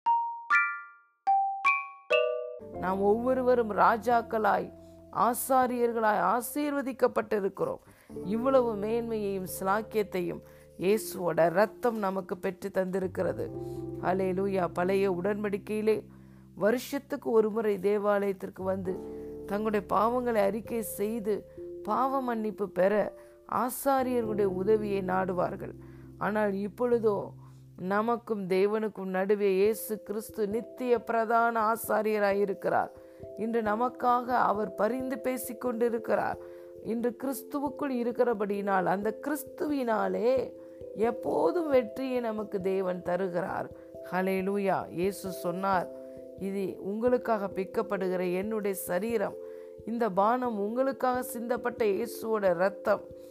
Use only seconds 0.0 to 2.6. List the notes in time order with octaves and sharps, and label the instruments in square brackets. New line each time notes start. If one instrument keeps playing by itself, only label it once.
[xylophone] A#5
D6 F6 A6 B6 D7
G5
C#6 D7 D#7
B4 D5 D#5 D6 E7 F7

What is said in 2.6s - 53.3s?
நாம் ஒவ்வொருவரும் ராஜாக்களாய் ஆசாரியர்களாய் ஆசீர்வதிக்கப்பட்டிருக்கிறோம். இவ்வளவு மேன்மையையும் சிலாக்கியத்தையும் இயேசுவோட ரத்தம் நமக்கு பெற்று தந்திருக்கிறது. அலே லூயா பழைய உடன்படிக்கையிலே வருஷத்துக்கு ஒரு முறை தேவாலயத்திற்கு வந்து தங்களுடைய பாவங்களை அறிக்கை செய்து பாவ மன்னிப்பு பெற ஆசாரியர்களுடைய உதவியை நாடுவார்கள். ஆனால் இப்பொழுதோ நமக்கும் தேவனுக்கும் நடுவே இயேசு கிறிஸ்து நித்திய பிரதான ஆசாரியராயிருக்கிறார். இன்று நமக்காக அவர் பரிந்து பேசிக் கொண்டிருக்கிறார் இன்று கிறிஸ்துவுக்குள் இருக்கிறபடியினால் அந்த கிறிஸ்துவினாலே எப்போதும் வெற்றியை நமக்கு தேவன் தருகிறார். ஹலே லூயா இயேசு சொன்னார் இது உங்களுக்காக பிக்கப்படுகிற என்னுடைய சரீரம். இந்த பானம் உங்களுக்காக சிந்தப்பட்ட இயேசுவோட ரத்தம்.